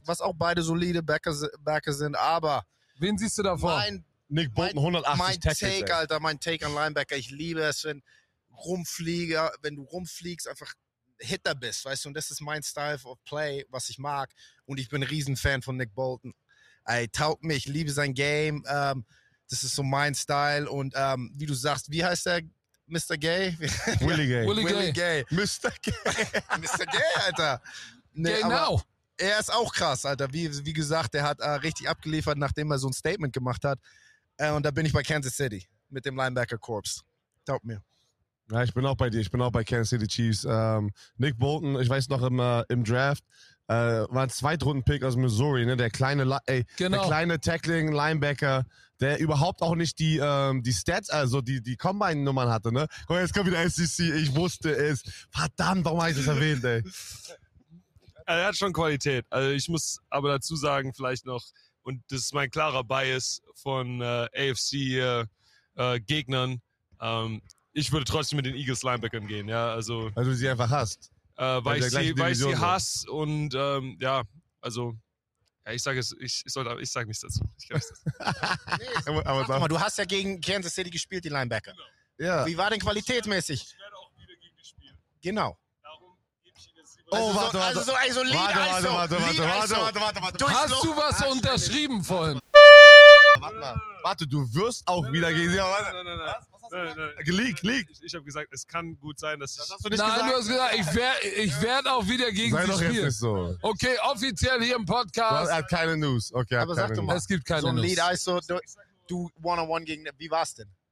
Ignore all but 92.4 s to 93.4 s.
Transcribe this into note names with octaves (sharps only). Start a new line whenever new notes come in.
D5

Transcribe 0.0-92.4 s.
Was auch beide solide Backer, Backer sind, aber Wen siehst du davor? mein, Nick Bolton, mein, 180 mein Tackles. Take, ey. Alter, mein Take an Linebacker. Ich liebe es, wenn Rumflieger, wenn du rumfliegst, einfach Hitter bist, weißt du, und das ist mein Style of Play, was ich mag. Und ich bin ein Riesenfan von Nick Bolton. Ey, taugt mich, ich liebe sein Game. Ähm, das ist so mein Style. Und ähm, wie du sagst, wie heißt der Mr. Gay? Willie Gay. Willie Willie Gay. Gay. Mr. Gay. Mr. Gay, Alter. Nee, Genau. er ist auch krass, Alter. Wie, wie gesagt, er hat äh, richtig abgeliefert, nachdem er so ein Statement gemacht hat. Äh, und da bin ich bei Kansas City mit dem Linebacker Corps. Taugt mir. Ja, ich bin auch bei dir. Ich bin auch bei Kansas City Chiefs. Ähm, Nick Bolton, ich weiß noch im, äh, im Draft, äh, war ein Zweitrunden-Pick aus Missouri, ne? Der kleine, ey, Genau. der kleine Tackling Linebacker, der überhaupt auch nicht die ähm, die Stats, also die die Combine-Nummern hatte, ne? Guck mal, jetzt kommt wieder SEC. Ich wusste es. Verdammt, warum habe ich das erwähnt, ey? Er hat schon Qualität. Also ich muss aber dazu sagen, vielleicht noch, und das ist mein klarer Bias von äh, AFC äh, äh, Gegnern. Ähm, ich würde trotzdem mit den Eagles Linebackern gehen, ja. Also Weil du sie einfach hast. Äh, weil, ich sie, weil ich sie hasse und ähm, ja, also ja, ich sage es, ich, ich sollte, ich sage nichts dazu. Ich kann nichts dazu. Aber, aber Guck mal, du hast ja gegen Kansas City gespielt, die Linebacker. ja. Wie war denn qualitätsmäßig? Ich werde auch wieder gegen die spielen. Genau. Darum gebe ich Ihnen jetzt lieber. Oh, also warte, so, warte. Also so, also Lead Warte, warte, warte, warte, warte, warte, warte, warte. Durchs Hast du was unterschrieben vorhin?